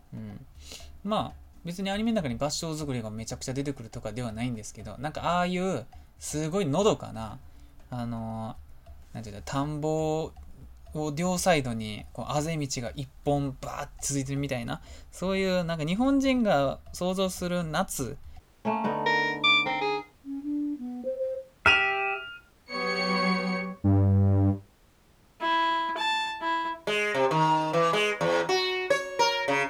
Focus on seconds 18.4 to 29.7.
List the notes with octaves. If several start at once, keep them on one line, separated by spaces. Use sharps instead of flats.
A3 A#3 C#4
D3 B3 D#4
A#4
D6
C4 A#4
G#4
C#4
D4
B3
C5
C5
G4 E5 F6 D#7 F7
F#3 B3 G4 C#5 C#7
G2
E4
A5
E4
G#3
C3
D#3
E3
G#3
E2
F#4
C#5
A#4
C#3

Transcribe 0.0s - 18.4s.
うん。まあ、別にアニメの中に合掌造りがめちゃくちゃ出てくるとかではないんですけど、なんかああいう、すごいのどかな、あの、なんていうか、田んぼを両サイドに、こう、あぜ道が一本バーって続いてるみたいな、そういうなんか日本人が想像する夏